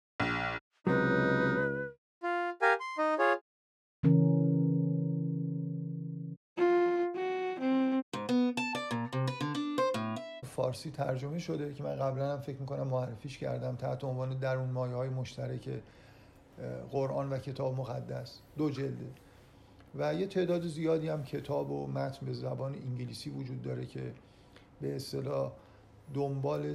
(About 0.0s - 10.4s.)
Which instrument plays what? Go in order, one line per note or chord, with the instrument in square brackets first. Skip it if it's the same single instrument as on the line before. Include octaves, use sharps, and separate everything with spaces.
[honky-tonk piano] A#1
[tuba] C#2 [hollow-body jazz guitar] C3 F#3 [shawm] D#4 [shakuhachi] B4
[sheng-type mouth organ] F4
G4 A#4 F5 G#5
C6
D#4 D#5
F4 G#4 C#5
[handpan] C#3 E3 C#4 A#4
[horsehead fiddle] F4
F#4
C4
[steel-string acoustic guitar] G#2
B3
A5
D5
A#2
C3
B4
D3
D4
C5
A2
E5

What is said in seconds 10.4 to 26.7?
فارسی ترجمه شده که من قبلا هم فکر می‌کنم معرفیش کردم تحت عنوان درون مایه های مشترک قرآن و کتاب مقدس. دو جلده و یه تعداد زیادی هم کتاب و متن به زبان انگلیسی وجود داره که به اصطلاح دنبال